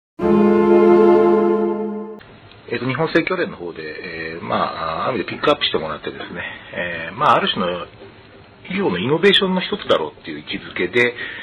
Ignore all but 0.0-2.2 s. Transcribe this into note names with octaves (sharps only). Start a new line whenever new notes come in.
G#3 F4 A4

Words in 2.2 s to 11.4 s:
えっと日本生協連の方で、えーまあ、ある意味でピックアップしてもらってですね、えーまあ、ある種の医療のイノベーションの一つだろうっていう位置づけで、